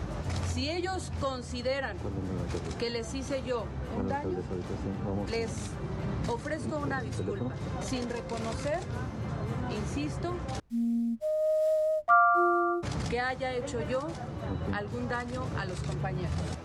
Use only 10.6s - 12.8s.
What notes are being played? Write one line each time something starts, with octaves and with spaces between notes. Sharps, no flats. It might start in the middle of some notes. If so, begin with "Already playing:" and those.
A#3
D#5
F5 D6 F6
F4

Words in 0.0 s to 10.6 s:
Si ellos consideran que les hice yo un daño, les ofrezco una disculpa, sin reconocer, insisto,